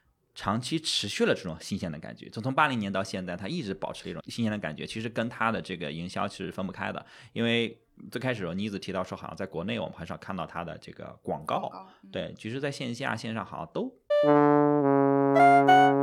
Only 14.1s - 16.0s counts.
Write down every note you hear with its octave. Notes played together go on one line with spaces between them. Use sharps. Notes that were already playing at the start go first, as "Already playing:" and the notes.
Already playing: D5
D3
C#3
E5
F5
F#5